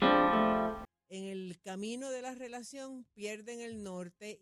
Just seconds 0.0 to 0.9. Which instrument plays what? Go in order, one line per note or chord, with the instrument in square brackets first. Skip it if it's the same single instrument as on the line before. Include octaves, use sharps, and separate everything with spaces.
[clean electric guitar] F3 G3 [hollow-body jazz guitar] G#3 C4 D4
[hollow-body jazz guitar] A3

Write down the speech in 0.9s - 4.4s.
en el camino de la relación pierden el norte